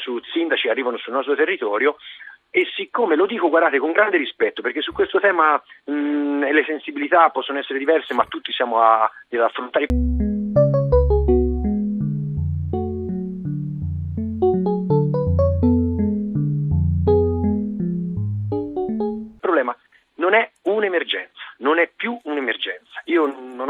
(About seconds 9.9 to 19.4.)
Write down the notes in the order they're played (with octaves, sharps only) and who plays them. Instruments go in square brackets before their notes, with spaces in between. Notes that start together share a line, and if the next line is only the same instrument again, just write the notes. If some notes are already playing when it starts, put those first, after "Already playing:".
Already playing: [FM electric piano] C#2 B3
G#3
C#3 D5
C#5
C#2 B4
G#4
B3 F#4
G#3
D3
F2
A3 F#4
F#3
D3
F2
A3
F#4
F#3
G#4
D3 A4
B4
F2
C#5
B3 A4
G#3
D3
F2
B3 G#4
G#3
F3
G#2
D4 G#4
F#4
A3
G#4